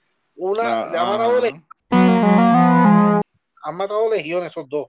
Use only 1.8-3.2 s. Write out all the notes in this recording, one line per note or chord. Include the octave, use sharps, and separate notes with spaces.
F#3 B3
A#3
F#3 G#3
A#3
F3 B3
G#3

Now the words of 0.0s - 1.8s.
una, han, matado